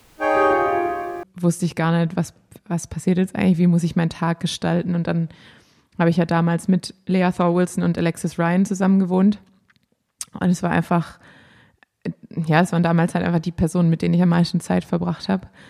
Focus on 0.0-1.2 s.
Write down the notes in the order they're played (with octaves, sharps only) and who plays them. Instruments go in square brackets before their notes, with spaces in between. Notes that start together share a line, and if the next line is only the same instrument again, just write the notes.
[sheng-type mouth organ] D#4 G#4 C#5 G5
[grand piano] G4
F4
F4